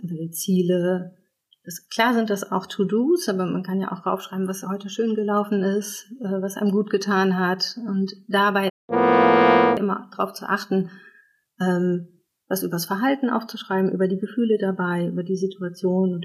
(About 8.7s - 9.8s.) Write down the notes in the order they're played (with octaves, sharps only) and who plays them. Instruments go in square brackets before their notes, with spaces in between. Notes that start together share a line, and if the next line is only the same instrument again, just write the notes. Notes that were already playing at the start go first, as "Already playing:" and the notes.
[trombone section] A2 F3 A#3 B3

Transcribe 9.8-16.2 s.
immer darauf zu achten, ähm, was übers Verhalten aufzuschreiben, über die Gefühle dabei, über die Situation und